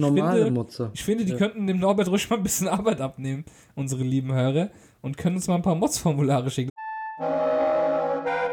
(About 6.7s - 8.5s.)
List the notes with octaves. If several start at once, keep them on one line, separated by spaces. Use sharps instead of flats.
A5
E3 C4 C#4 D#5
C#5
B4 F5 G5 A#5